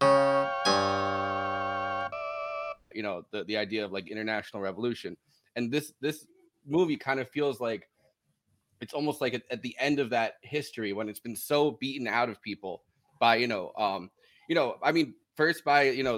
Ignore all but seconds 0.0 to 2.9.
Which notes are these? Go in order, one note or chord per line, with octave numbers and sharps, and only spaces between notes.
C#3 C#5 F5 G5
G2 G#5
D5 E5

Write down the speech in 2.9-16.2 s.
you know the the idea of like international revolution. And this this movie kind of feels like it's almost like at, at the end of that history when it's been so beaten out of people by you know um you know i mean first by you know